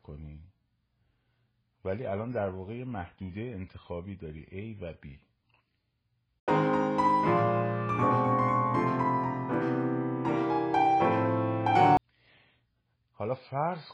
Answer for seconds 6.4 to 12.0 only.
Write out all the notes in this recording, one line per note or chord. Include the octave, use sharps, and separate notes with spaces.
D#3 G#3 C4 A#5
A#5
B5
A#2 F3 G#3 C6
D6
B2 G#3 C4 C#6
C#6
C6
C#6
C3 F3 A3 C6
B5
A#5
C3 E3 G3 B3
E3 G3 A#3 A#5
G#5
G5
A2 F3 A3 C4
G5
D3 F#3 A#3 F#5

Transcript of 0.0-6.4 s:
کنی. ولی الان در واقع محدوده انتخابی داری A و B.